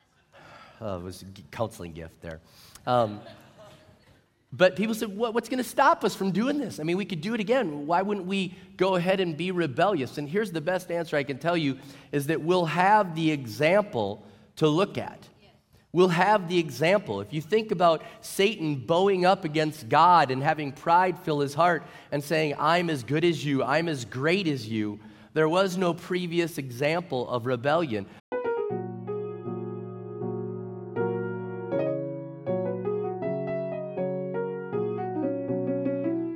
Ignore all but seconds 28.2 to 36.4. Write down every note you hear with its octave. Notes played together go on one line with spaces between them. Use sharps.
B4
A#4
G#4
A#2 F#3 F#4
G#4
A#2 F#3
A#2 F#3
A#2 F#3 A#4
C#3 E3 C#5
D#5
C#5
A#2 F#3 C#5
B4
G#4
F#4
C#3 F#3 E5
E5
D#5
C#3 F#3 C#5
A#4
A#2 F#3 G#4
F#4
D#4
C#4
B2 F#3 C#4
C#4
C#4
E4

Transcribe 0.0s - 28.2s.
oh, it was a counseling gift there. Um, but people said, what, what's going to stop us from doing this? I mean, we could do it again. Why wouldn't we go ahead and be rebellious? And here's the best answer I can tell you is that we'll have the example to look at. We'll have the example. If you think about Satan bowing up against God and having pride fill his heart and saying, I'm as good as you, I'm as great as you, there was no previous example of rebellion.